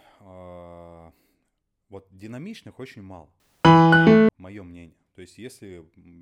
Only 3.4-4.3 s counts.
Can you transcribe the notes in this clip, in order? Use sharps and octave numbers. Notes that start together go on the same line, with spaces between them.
E3 B5
F#6
A3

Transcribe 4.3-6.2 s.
мое мнение. То есть если